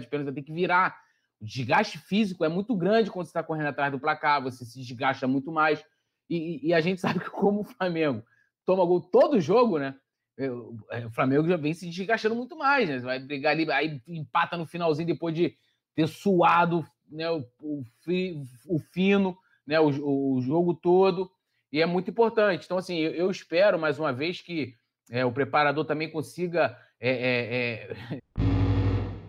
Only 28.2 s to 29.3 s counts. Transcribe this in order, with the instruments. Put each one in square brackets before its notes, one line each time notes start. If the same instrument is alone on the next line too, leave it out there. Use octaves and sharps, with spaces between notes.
[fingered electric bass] A1 G2 C#4